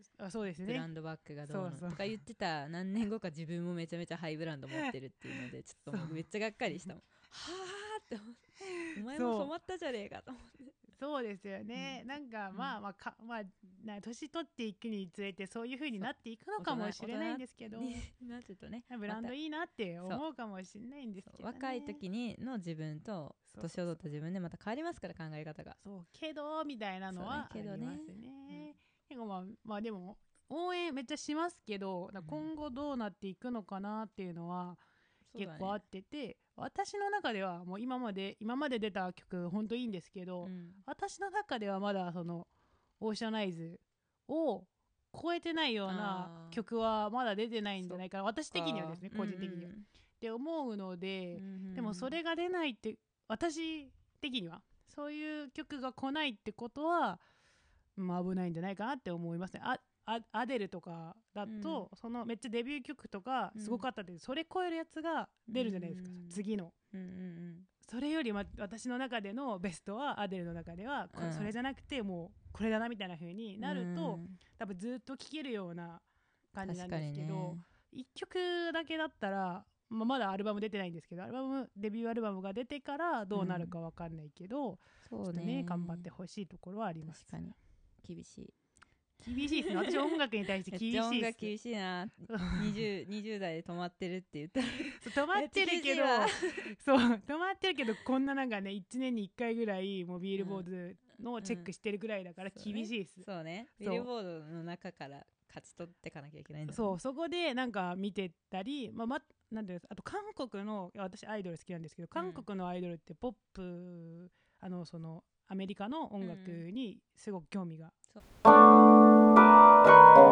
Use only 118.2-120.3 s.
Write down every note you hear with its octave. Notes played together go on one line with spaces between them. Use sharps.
A3 B3 D4
A#4 B4 D5 E5
D#3 A#4 B4 C#6
C#3 B3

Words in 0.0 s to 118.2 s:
あそうですね。ブランドバッグがどうのとか言ってた何年後か自分もめちゃめちゃハイブランド持ってるっていうのでちょっとめっちゃがっかりしたもん。はあって思って。お前も染まったじゃねえかと思ってそうですよね、うん。なんかうん。まあまあかまあな年取っていくにつれてそういう風になっていくのかもしれないんですけど、にな。っとね ブランドまいいなって思うかもしれないんですたけど、ね、若い時にの自分と年を取った自分でまた変わりますから考え方が。そうけどみたいなのはありますね。結構まあまあでも応援めっちゃしますけど今後どうなっていくのかなっていうのは結構あってて、私の中ではもう今まで今まで出た曲本当いいんですけど、うん。私の中ではまだそのオーシャナイズを超えてないような曲はまだ出てないんじゃないかな。私的にはですね個人的には。うんって思うのでうん、うんでもそれが出ないって私的にはそういう曲が来ないってことは、まあ、危ないんじゃないかなって思いますね。ああアデルとかだと、そのめっちゃデビュー曲とかすごかったって、それ超えるやつが出るじゃないですか、うん次の。うんうんそれより、ま、私の中でのベストはアデルの中では、それじゃなくてもうこれだなみたいな風になると、うん。多分ずっと聴けるような感じなんですけど、にね。1曲だけだったら、まあ、まだアルバム出てないんですけどアルバムデビューアルバムが出てからどうなるかわかんないけど、そうちょっとね頑張ってほしいところはあります。確かに。厳しい厳しいですね。私音楽に対して厳しいです。厳しいな。20, 20 代で止まってるって言ったら。止まってるけど そう止まってるけどこんななんかね1年に1回ぐらいもうビールボードのチェックしてるぐらいだからうん。厳しいです、そうね。そう。ビルボードの中から勝ち取っていかなきゃいけないんだそうそこでなんか見てたり、まあま、なんていうあと韓国の私アイドル好きなんですけど韓国のアイドルってポップあのそのアメリカの音楽にすごく興味が